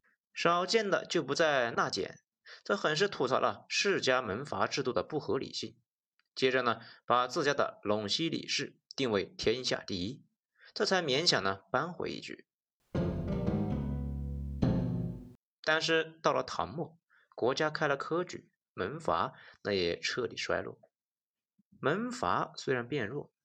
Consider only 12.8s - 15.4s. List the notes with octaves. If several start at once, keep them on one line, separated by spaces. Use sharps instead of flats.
F#1 E2 D3 F3
A#1 G3
G#2 D#3 G3
C#2 B3
G#1 B2 F3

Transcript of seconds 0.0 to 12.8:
少见的就不再纳谏，这很是吐槽了世家门阀制度的不合理性。接着呢，把自家的陇西李氏定为天下第一，这才勉强呢扳回一局。